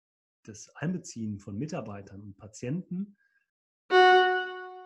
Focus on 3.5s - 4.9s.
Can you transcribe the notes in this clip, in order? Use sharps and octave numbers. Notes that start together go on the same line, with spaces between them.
F#4